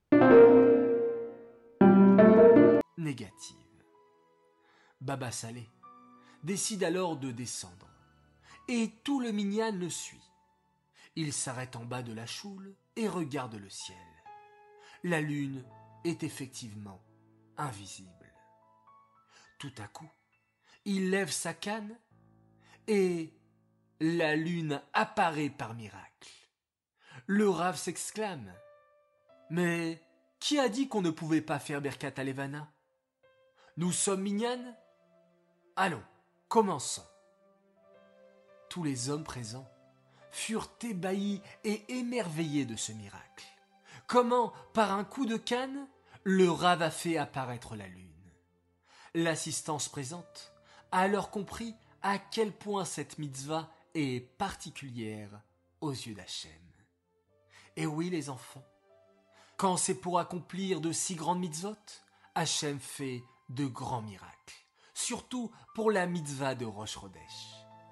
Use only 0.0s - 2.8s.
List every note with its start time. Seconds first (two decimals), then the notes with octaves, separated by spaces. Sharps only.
0.12 D4
0.21 C4
0.31 A#3
1.81 G3
2.18 A3
2.37 A#3
2.56 D4